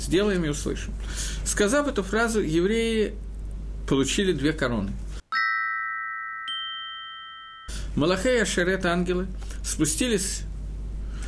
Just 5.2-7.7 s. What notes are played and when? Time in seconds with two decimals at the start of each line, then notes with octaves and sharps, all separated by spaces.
5.32 E6 G6 A#6 B6
6.48 G7